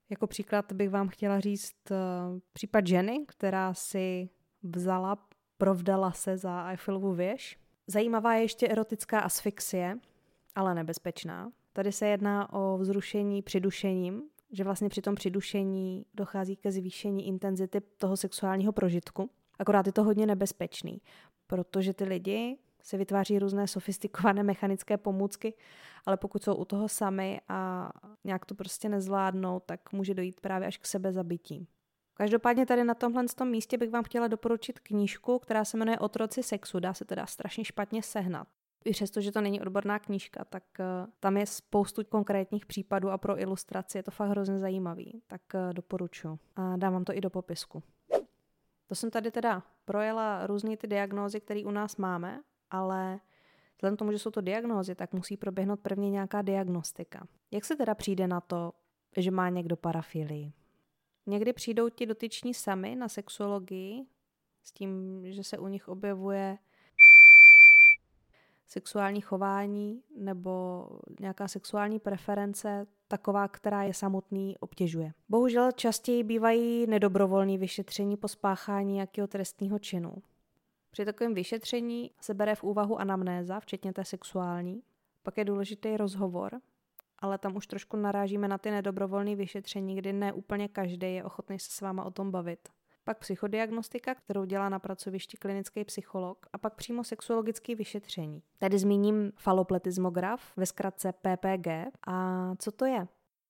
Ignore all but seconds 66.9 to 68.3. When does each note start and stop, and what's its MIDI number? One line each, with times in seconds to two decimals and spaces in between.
67.00 67.91 98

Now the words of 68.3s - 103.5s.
sexuální chování nebo nějaká sexuální preference, taková, která je samotný obtěžuje. Bohužel častěji bývají nedobrovolní vyšetření po spáchání nějakého trestního činu. Při takovém vyšetření se bere v úvahu anamnéza, včetně té sexuální. Pak je důležitý rozhovor, ale tam už trošku narážíme na ty nedobrovolné vyšetření, kdy ne úplně každý je ochotný se s váma o tom bavit. Pak psychodiagnostika, kterou dělá na pracovišti klinický psycholog, a pak přímo sexuologické vyšetření. Tady zmíním falopletismograf, ve zkratce PPG. A co to je?